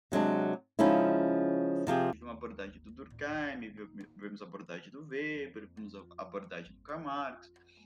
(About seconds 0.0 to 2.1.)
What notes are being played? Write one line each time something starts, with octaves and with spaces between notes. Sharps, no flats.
C3 F#3 G#3 D4
C#3 F3 G#3 C#4 D#4 E4
C3 F3 G4 G#4